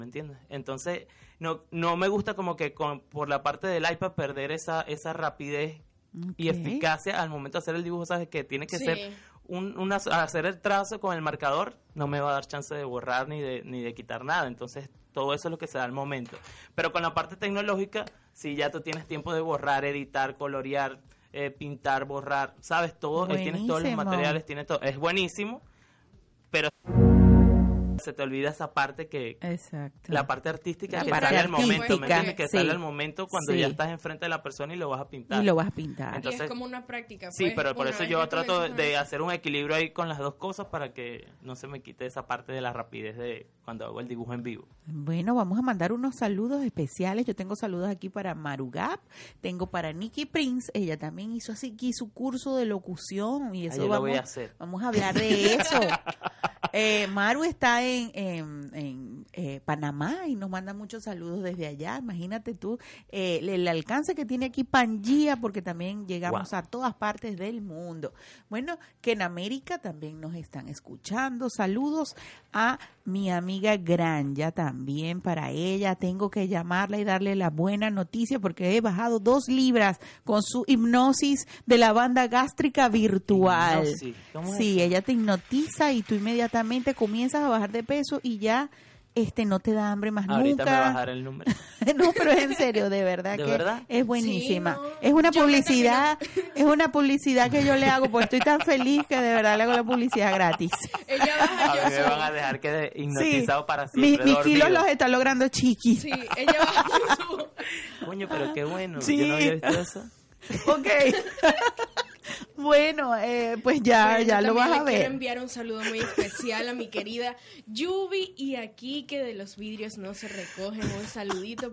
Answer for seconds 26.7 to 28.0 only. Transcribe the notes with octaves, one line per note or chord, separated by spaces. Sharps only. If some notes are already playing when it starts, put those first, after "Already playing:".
B1 F#2 F#3 A#3